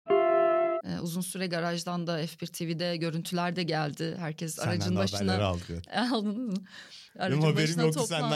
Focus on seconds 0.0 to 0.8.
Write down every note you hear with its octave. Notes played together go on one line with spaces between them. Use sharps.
F4 G4 E5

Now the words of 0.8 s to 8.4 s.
E, uzun süre garajdan da F1 TV'de görüntüler de geldi. Herkes Senden aracın başına... aldık. Aldınız mı? Aracın Benim haberim yoktu toplandı.